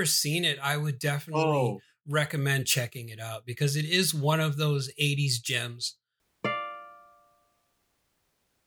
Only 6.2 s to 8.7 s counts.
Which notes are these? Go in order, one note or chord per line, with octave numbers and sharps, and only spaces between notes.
D5 F5